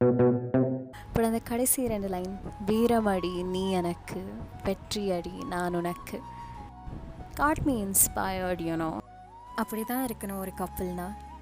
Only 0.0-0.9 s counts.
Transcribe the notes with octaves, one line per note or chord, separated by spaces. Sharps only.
B2
B2
C3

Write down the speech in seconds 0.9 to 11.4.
but அந்த கடைசி ரெண்டு line வீரமடி நீ எனக்கு வெற்றி அடி நான் உனக்கு. காட் மீ இன்ஸ்பயர்ட் யூனோ அப்படி தான் இருக்கணும் ஒரு கப்பல்னா